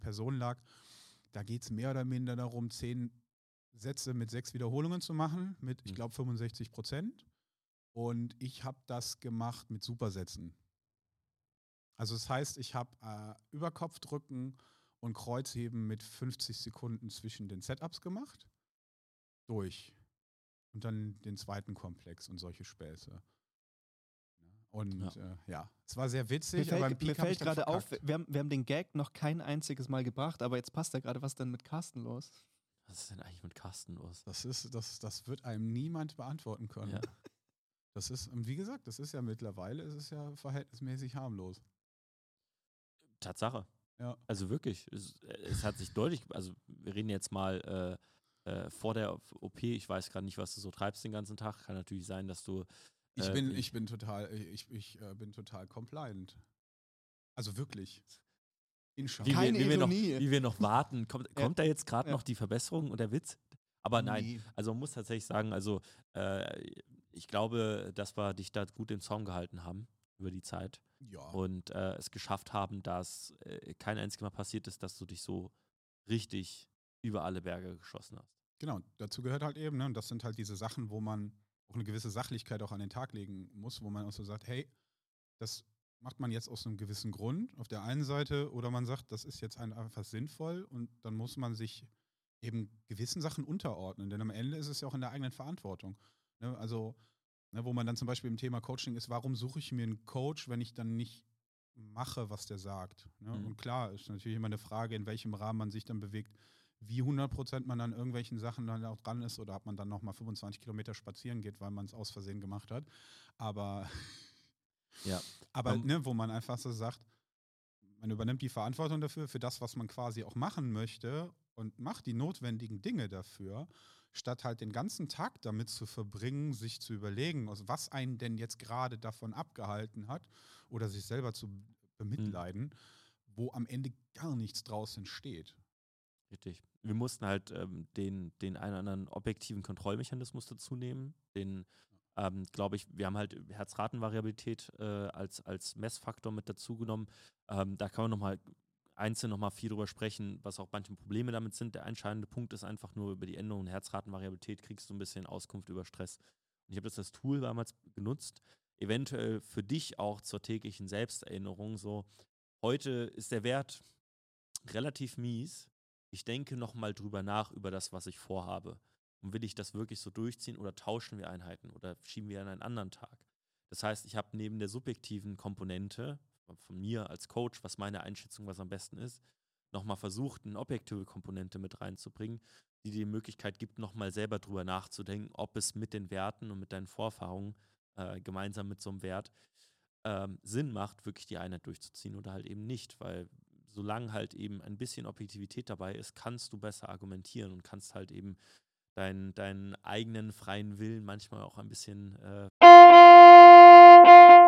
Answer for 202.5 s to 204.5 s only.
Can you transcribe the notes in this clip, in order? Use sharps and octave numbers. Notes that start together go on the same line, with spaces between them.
F4
F4
F4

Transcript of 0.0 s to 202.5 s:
Personen lag. Da geht es mehr oder minder darum, zehn Sätze mit sechs Wiederholungen zu machen, mit, ich Mhm. glaube, 65 Prozent. Und ich habe das gemacht mit Supersätzen. Also das heißt, ich habe äh, Überkopfdrücken und Kreuzheben mit 50 Sekunden zwischen den Setups gemacht. Durch. Und dann den zweiten Komplex und solche Späße. Und Ja. äh, ja. es war sehr Mir witzig, aber im fällt, mir fällt gerade auf, wir haben, wir haben den Gag noch kein einziges Mal gebracht, aber jetzt passt da gerade was denn mit Carsten los. Was ist denn eigentlich mit Carsten los? Das, ist, das, das wird einem niemand beantworten können. Ja. Das ist, und wie gesagt, das ist ja mittlerweile, es ist ja verhältnismäßig harmlos. Tatsache. Ja. Also wirklich, es, es hat sich deutlich, also wir reden jetzt mal äh, äh, vor der OP, ich weiß gerade nicht, was du so treibst den ganzen Tag. Kann natürlich sein, dass du. Ich äh, bin, ich bin total, ich, ich äh, bin total compliant. Also wirklich. Wie, Keine wir, wie, wir noch, wie wir noch warten. Kommt, kommt da jetzt gerade Ja. noch die Verbesserung und der Witz? Aber nein, Nee. also man muss tatsächlich sagen, also äh, ich glaube, dass wir dich da gut im Zaum gehalten haben über die Zeit Ja. und äh, es geschafft haben, dass äh, kein einziges Mal passiert ist, dass du dich so richtig über alle Berge geschossen hast. Genau, dazu gehört halt eben, ne, und das sind halt diese Sachen, wo man auch eine gewisse Sachlichkeit auch an den Tag legen muss, wo man auch so sagt, hey, das macht man jetzt aus einem gewissen Grund auf der einen Seite oder man sagt, das ist jetzt ein- einfach sinnvoll und dann muss man sich eben gewissen Sachen unterordnen, denn am Ende ist es ja auch in der eigenen Verantwortung. Ne, also, ne, wo man dann zum Beispiel im Thema Coaching ist, warum suche ich mir einen Coach, wenn ich dann nicht mache, was der sagt? Ne? Mhm. Und klar, ist natürlich immer eine Frage, in welchem Rahmen man sich dann bewegt, wie 100% man an irgendwelchen Sachen dann auch dran ist oder ob man dann nochmal 25 Kilometer spazieren geht, weil man es aus Versehen gemacht hat. Aber, Ja. aber Ähm, ne, wo man einfach so sagt, man übernimmt die Verantwortung dafür, für das, was man quasi auch machen möchte und macht die notwendigen Dinge dafür, statt halt den ganzen Tag damit zu verbringen, sich zu überlegen, also was einen denn jetzt gerade davon abgehalten hat oder sich selber zu bemitleiden, wo am Ende gar nichts draus entsteht. Richtig. Wir mussten halt ähm, den, den einen oder anderen objektiven Kontrollmechanismus dazu nehmen. Den, ähm, glaube ich, wir haben halt Herzratenvariabilität äh, als, als Messfaktor mit dazu genommen. Ähm, da kann man nochmal einzeln nochmal viel drüber sprechen, was auch manche Probleme damit sind. Der entscheidende Punkt ist einfach nur über die Änderung der Herzratenvariabilität kriegst du ein bisschen Auskunft über Stress. Und ich habe das als Tool damals genutzt, eventuell für dich auch zur täglichen Selbsterinnerung. So, heute ist der Wert relativ mies ich denke nochmal drüber nach, über das, was ich vorhabe. Und will ich das wirklich so durchziehen oder tauschen wir Einheiten oder schieben wir an einen anderen Tag? Das heißt, ich habe neben der subjektiven Komponente von mir als Coach, was meine Einschätzung, was am besten ist, nochmal versucht, eine objektive Komponente mit reinzubringen, die dir die Möglichkeit gibt, nochmal selber drüber nachzudenken, ob es mit den Werten und mit deinen Vorerfahrungen äh, gemeinsam mit so einem Wert ähm, Sinn macht, wirklich die Einheit durchzuziehen oder halt eben nicht, weil solange halt eben ein bisschen Objektivität dabei ist, kannst du besser argumentieren und kannst halt eben deinen, deinen eigenen freien Willen manchmal auch ein bisschen äh,